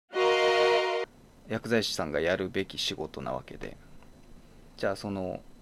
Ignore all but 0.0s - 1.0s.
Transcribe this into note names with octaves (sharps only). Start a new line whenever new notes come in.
F#4 A#4 D#5 F5 C6